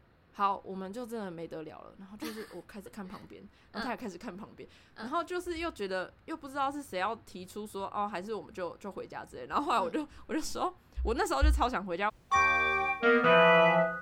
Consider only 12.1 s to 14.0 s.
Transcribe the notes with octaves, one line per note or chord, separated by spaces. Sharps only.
D#2 G5 C#6 D6 A#6
A#3 B3 A#4 D#5
E3 F3 B4 E5 D#6 F#6